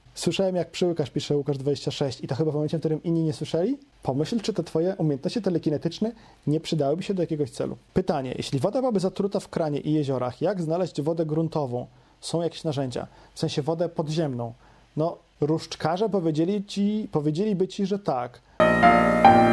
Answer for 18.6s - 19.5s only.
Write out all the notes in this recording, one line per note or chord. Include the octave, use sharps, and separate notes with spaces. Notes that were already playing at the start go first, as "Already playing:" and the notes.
Already playing: A#1 D#5
A#1 F5
A#2 G5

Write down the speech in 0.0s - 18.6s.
Słyszałem, jak przyłykasz, pisze Łukasz26 i to chyba w momencie, w którym inni nie słyszeli? Pomyśl, czy te twoje umiejętności telekinetyczne nie przydałyby się do jakiegoś celu. Pytanie, jeśli woda byłaby zatruta w kranie i jeziorach, jak znaleźć wodę gruntową? Są jakieś narzędzia, w sensie wodę podziemną. No, różdżkarze powiedzieli ci, powiedzieliby ci, że tak,